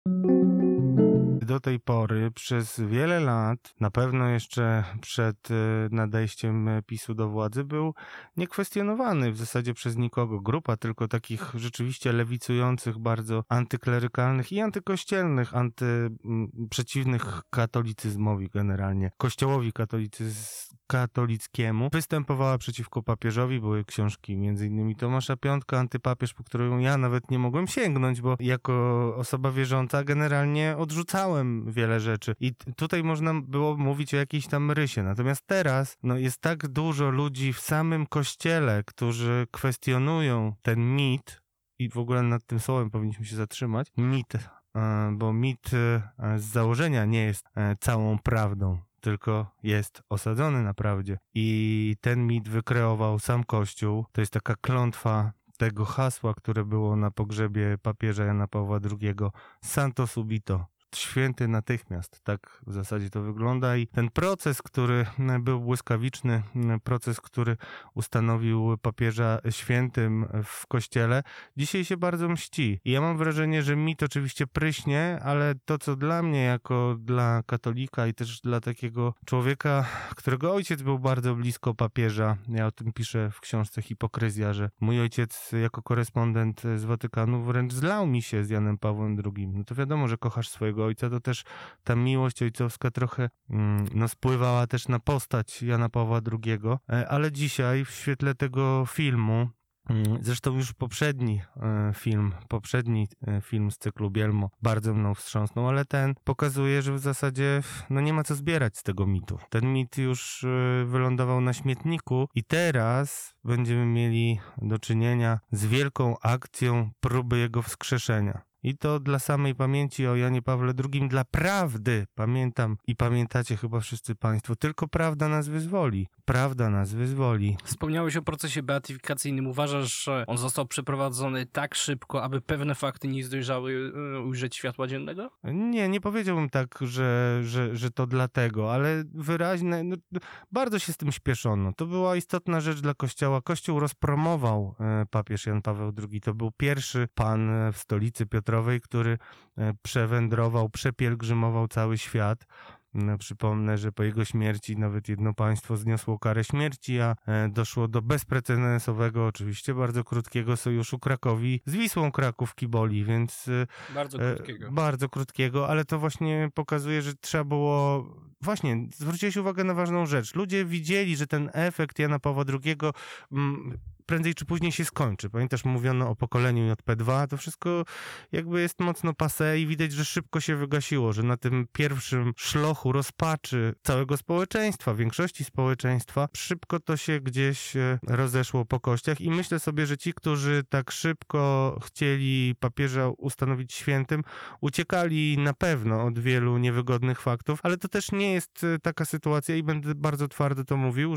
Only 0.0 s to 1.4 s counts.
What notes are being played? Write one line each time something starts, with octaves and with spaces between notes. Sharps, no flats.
F#3
C4 F#4
F#3
C4 F#4
C3
F#3 A3 D#4 A4
C3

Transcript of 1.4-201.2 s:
do tej pory przez wiele lat, na pewno jeszcze przed y, nadejściem PiSu do władzy, był niekwestionowany w zasadzie przez nikogo. Grupa tylko takich rzeczywiście lewicujących, bardzo antyklerykalnych i antykościelnych, anty, przeciwnych katolicyzmowi generalnie, kościołowi katolickiemu, występowała przeciwko papieżowi. Były książki innymi Tomasza Piątka, Antypapież, po którą ja nawet nie mogłem sięgnąć, bo jako osoba wierząca generalnie odrzucałem wiele rzeczy. I tutaj można było mówić o jakiejś tam rysie. Natomiast teraz no, jest tak dużo ludzi w samym kościele, którzy kwestionują ten mit, i w ogóle nad tym słowem powinniśmy się zatrzymać, mit, e, bo mit e, z założenia nie jest e, całą prawdą tylko jest osadzony na prawdzie. I ten mit wykreował sam Kościół. To jest taka klątwa tego hasła, które było na pogrzebie papieża Jana Pawła II, Santo Subito, święty natychmiast. Tak w zasadzie to wygląda i ten proces, który był błyskawiczny, proces, który ustanowił papieża świętym w kościele, dzisiaj się bardzo mści. I ja mam wrażenie, że mit oczywiście pryśnie, ale to, co dla mnie, jako dla katolika i też dla takiego człowieka, którego ojciec był bardzo blisko papieża, ja o tym piszę w książce Hipokryzja, że mój ojciec jako korespondent z Watykanu wręcz zlał mi się z Janem Pawłem II. No to wiadomo, że kochasz swojego ojca, to też ta miłość ojcowska trochę mm, no, spływała też na postać Jana Pawła II, e, ale dzisiaj w świetle tego filmu mm, Zresztą już poprzedni e, film, poprzedni e, film z cyklu Bielmo bardzo mną wstrząsnął, ale ten pokazuje, że w zasadzie no nie ma co zbierać z tego mitu. Ten mit już wylądował na śmietniku i teraz będziemy mieli do czynienia z wielką akcją próby jego wskrzeszenia. I to dla samej pamięci o Janie Pawle II, dla prawdy, pamiętam i pamiętacie chyba wszyscy Państwo, tylko prawda nas wyzwoli. Prawda nas wyzwoli. Wspomniałeś o procesie beatyfikacyjnym. Uważasz, że on został przeprowadzony tak szybko, aby pewne fakty nie zdążyły e, ujrzeć światła dziennego? Nie, nie powiedziałbym tak, że, że, że to dlatego, ale wyraźne, no, bardzo się z tym śpieszono. To była istotna rzecz dla Kościoła. Kościół rozpromował e, papież Jan Paweł II. To był pierwszy pan w stolicy Piotr który e, przewędrował, przepielgrzymował cały świat. No, przypomnę, że po jego śmierci nawet jedno państwo zniosło karę śmierci, a e, doszło do bezprecedensowego, oczywiście bardzo krótkiego sojuszu Krakowi z Wisłą Kraków Kiboli, więc... E, bardzo krótkiego. Bardzo krótkiego, ale to właśnie pokazuje, że trzeba było... Właśnie, zwróciłeś uwagę na ważną rzecz. Ludzie widzieli, że ten efekt Jana Pawła II prędzej czy później się skończy. Pamiętasz, mówiono o pokoleniu JP2, to wszystko jakby jest mocno pase i widać, że szybko się wygasiło, że na tym pierwszym szlochu rozpaczy całego społeczeństwa, większości społeczeństwa, szybko to się gdzieś e, rozeszło po kościach i myślę sobie, że ci, którzy tak szybko chcieli papieża ustanowić świętym, uciekali na pewno od wielu niewygodnych faktów, ale to też nie jest e, taka sytuacja i będę bardzo twardo to mówił,